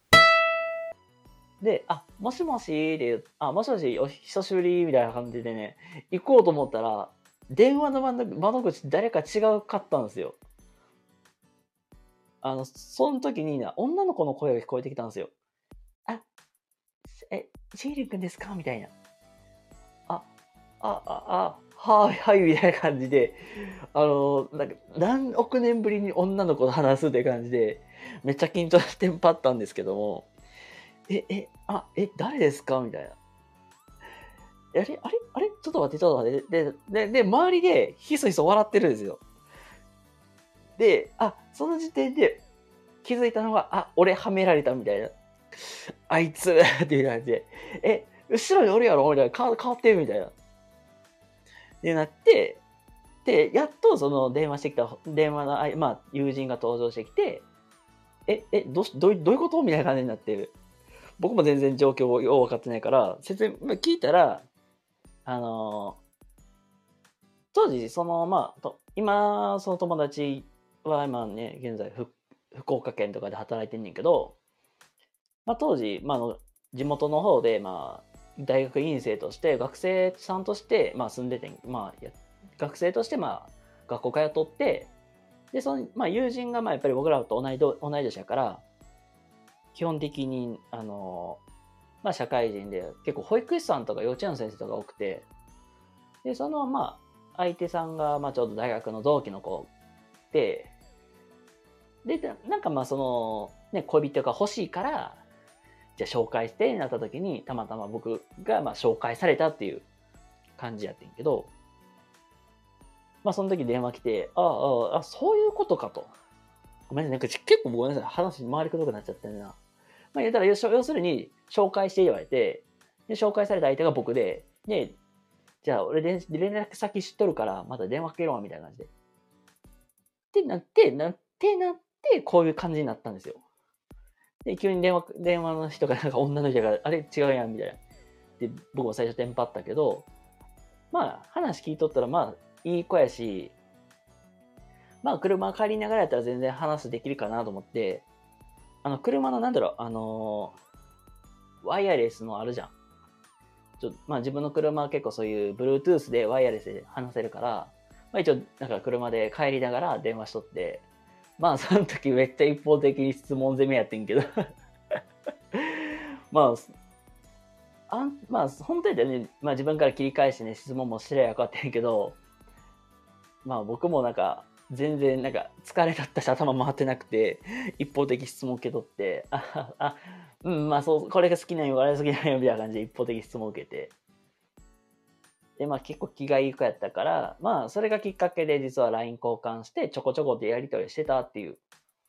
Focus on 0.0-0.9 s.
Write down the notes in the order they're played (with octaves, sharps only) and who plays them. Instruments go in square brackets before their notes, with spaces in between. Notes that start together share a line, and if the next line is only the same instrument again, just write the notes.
[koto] E5